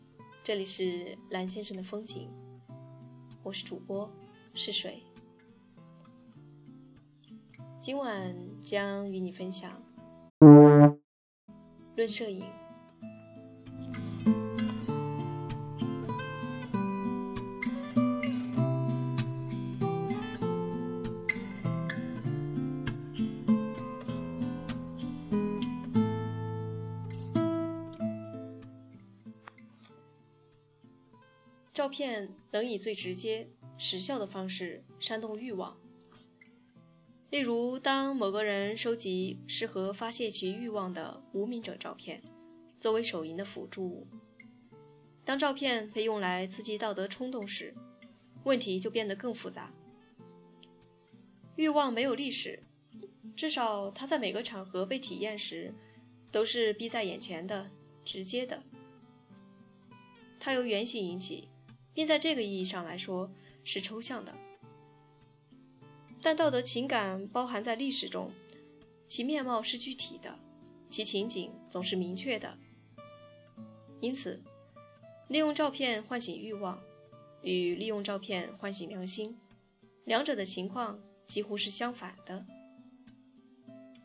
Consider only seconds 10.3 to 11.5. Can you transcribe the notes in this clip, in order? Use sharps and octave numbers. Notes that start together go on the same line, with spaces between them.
D#3
D3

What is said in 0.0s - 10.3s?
这里是蓝先生的风景，我是主播是水。今晚将与你分享